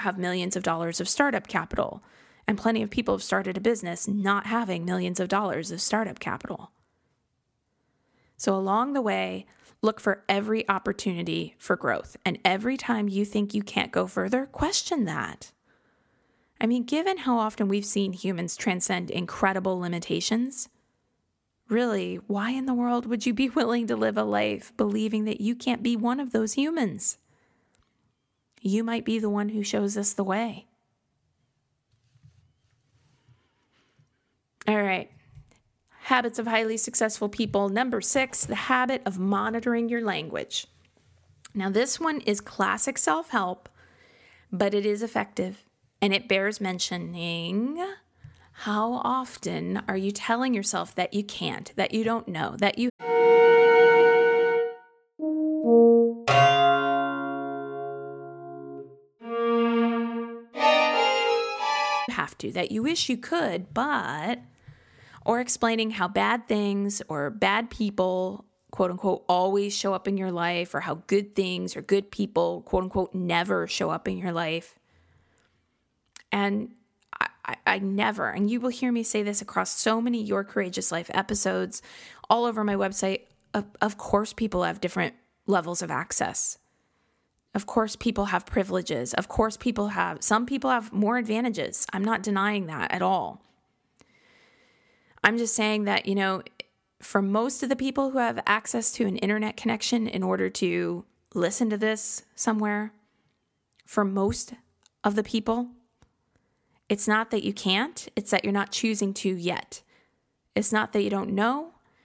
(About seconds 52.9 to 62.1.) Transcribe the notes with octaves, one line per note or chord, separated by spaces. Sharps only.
A#4 F#5
D#4
A#3
C#3 F4
A#3
B3 D4 D#5 G5 A5 A#5
G#4 A#4 C5 F6
G#5 E6
D5 G#5 A5 B5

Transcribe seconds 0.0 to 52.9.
have millions of dollars of startup capital. And plenty of people have started a business not having millions of dollars of startup capital. So, along the way, look for every opportunity for growth. And every time you think you can't go further, question that. I mean, given how often we've seen humans transcend incredible limitations, Really, why in the world would you be willing to live a life believing that you can't be one of those humans? You might be the one who shows us the way. All right. Habits of highly successful people. Number six, the habit of monitoring your language. Now, this one is classic self help, but it is effective and it bears mentioning how often are you telling yourself that you can't, that you don't know, that you